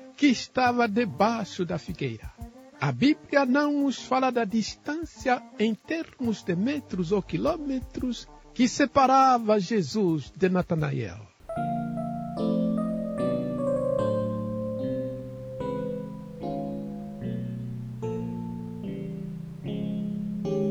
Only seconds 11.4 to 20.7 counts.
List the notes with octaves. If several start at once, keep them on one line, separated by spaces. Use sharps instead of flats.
E5
D3 F3 A#3 F5
E5
F3 A3 C4 E4 D5
D#5
C3 D#3 F#3 B3 D4 D5
C#5
C5
C#5
A2 F#3 A3 D4 C5
B2 G3 C4
C#3 E3 G#3 C4 B4
D#3 G#3 C#4 F4
B2 F#3 A3
A#2 F3 A#3 A4
C#3 E3 G3
C#3 F3 G#3
D#3 G#3 C#4 G4